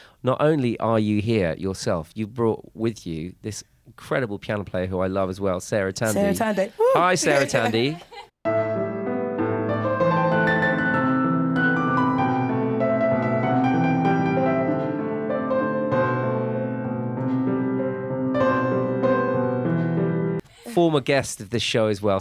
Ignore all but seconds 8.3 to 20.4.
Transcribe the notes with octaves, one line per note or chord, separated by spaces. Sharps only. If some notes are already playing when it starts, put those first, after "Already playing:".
A2 E5
G3
B3
A2
A2 D5
C5
E3 C5
A5
G5
A3 F#6
A6
C4 A6
F#6
C3 E6
E3
B3 F#6
D6
C3
B5
B2 G5
A3
C4 E5
E5
B2
E5
C3 F#5
G5
E3
G5
G3 G5
G5
C4
E5
D3
A3
C4 D5
C5
D3
B2 C5
A3
C4
B2
C3
G3
C4
C3
D5
B2 C5
G3
B3 C5
B2
E3
G3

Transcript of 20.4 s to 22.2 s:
Former guest of this show as well.